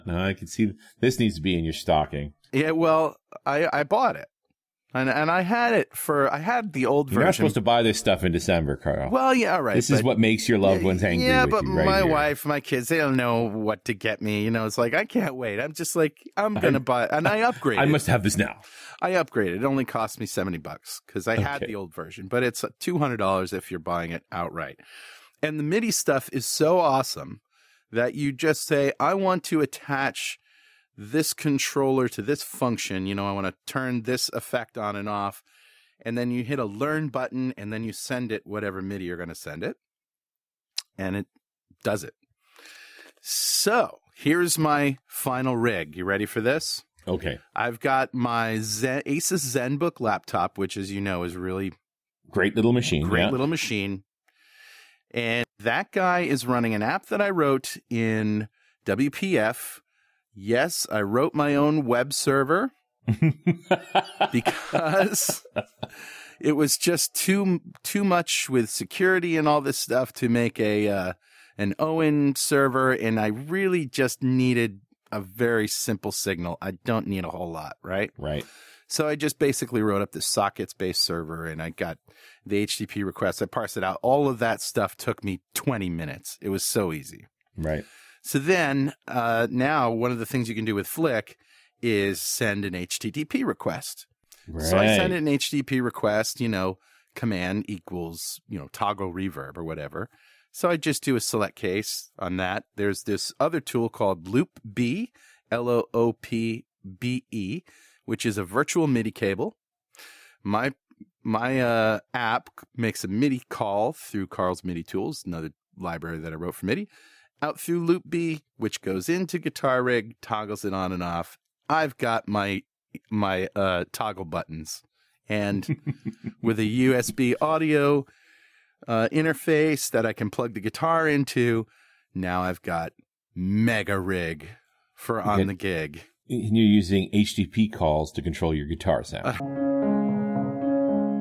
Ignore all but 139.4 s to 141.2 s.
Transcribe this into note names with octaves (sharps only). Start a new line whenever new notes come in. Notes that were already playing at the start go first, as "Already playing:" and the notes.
Already playing: C#3
C#4
G#3
C#3
C#3
C#4
G#3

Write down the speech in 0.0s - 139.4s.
No, I can see this needs to be in your stocking. Yeah. Well, I, I bought it and, and I had it for, I had the old version. You're not supposed to buy this stuff in December, Carl. well, yeah, all right. this is what makes your loved ones angry Yeah, but right my here. wife, my kids, they don't know what to get me. You know, it's like I can't wait. I'm just like I'm gonna buy, and I upgraded. I must have this now. I upgraded. It only cost me seventy bucks because I had the old version, but it's two hundred dollars if you're buying it outright. And the MIDI stuff is so awesome that you just say, I want to attach this controller to this function. You know, I want to turn this effect on and off. And then you hit a learn button and then you send it whatever MIDI you're going to send it. And it does it. So here's my final rig. You ready for this? Okay. I've got my Zen, Asus ZenBook laptop, which, as you know, is really Great little machine. great yeah. little machine. And that guy is running an app that I wrote in WPF. Yes, I wrote my own web server because it was just too too much with security and all this stuff to make a uh, an OWIN server, and I really just needed a very simple signal. I don't need a whole lot, right? right. So I just basically wrote up this sockets based server and I got the HTTP requests. I parsed it out. All of that stuff took me 20 minutes. It was so easy. Right. So then, uh, now one of the things you can do with Flic is send an HTTP request. Right. So I send an HTTP request, you know, command equals, you know, toggle reverb or whatever. So I just do a select case on that. There's this other tool called Loop B, L O O P B E, which is a virtual MIDI cable. My my uh, app makes a MIDI call through Carl's MIDI tools, another library that I wrote for MIDI, out through LoopBe, which goes into Guitar Rig, toggles it on and off. I've got my my uh, toggle buttons, and with a USB audio uh, interface that I can plug the guitar into, now I've got Mega Rig for on Okay. the gig. And you're using HTTP calls to control your guitar sound.